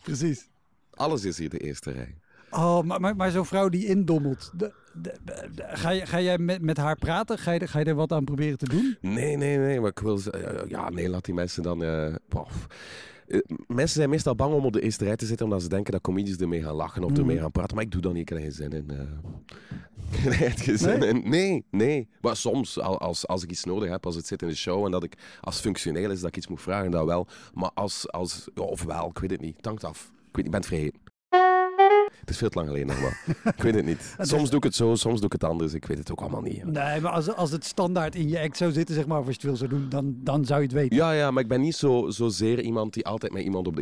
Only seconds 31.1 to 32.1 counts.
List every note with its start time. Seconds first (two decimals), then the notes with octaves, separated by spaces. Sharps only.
31.33 F#4
31.79 G4
31.90 G#4